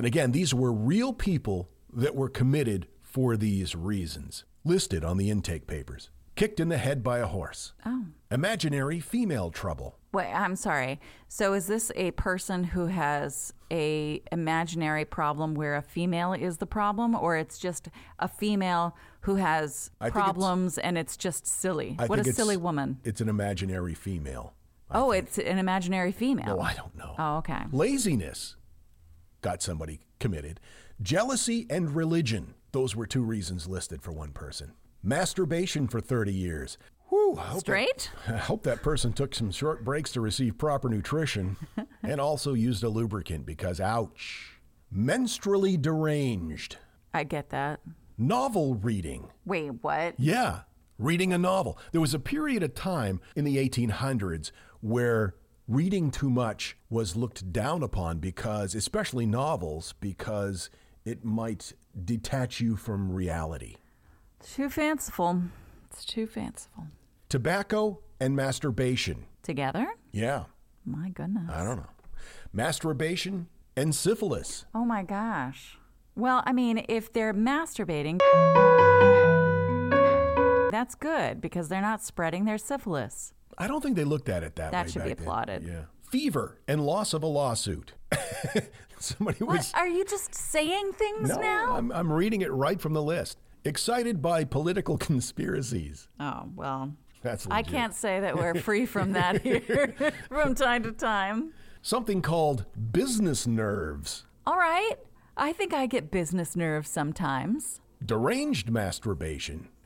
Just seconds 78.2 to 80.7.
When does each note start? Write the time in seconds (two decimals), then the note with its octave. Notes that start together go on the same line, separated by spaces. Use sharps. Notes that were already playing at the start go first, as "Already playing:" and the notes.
Already playing: C#5
78.33 E3
78.55 G3 B4
78.78 G2 B4
79.01 G3 B4
79.23 E3
79.47 G2
79.69 B3
79.91 C#4 C#5
80.13 D#2
80.37 C#4 B4